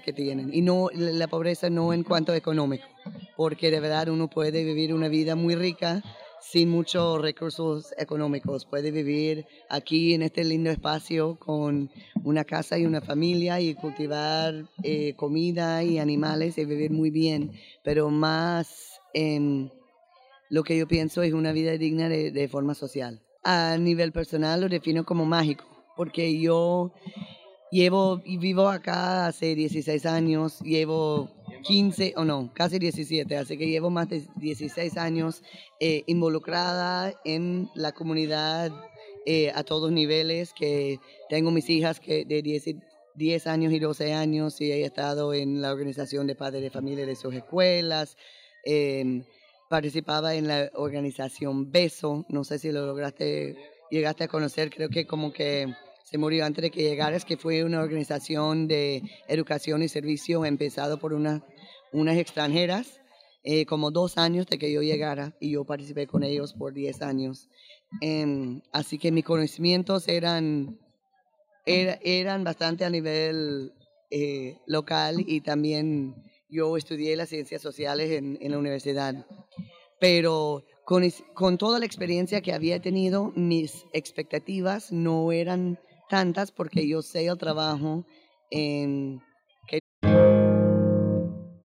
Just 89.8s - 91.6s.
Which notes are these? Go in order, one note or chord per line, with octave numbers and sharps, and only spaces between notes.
G#2 D#3 F3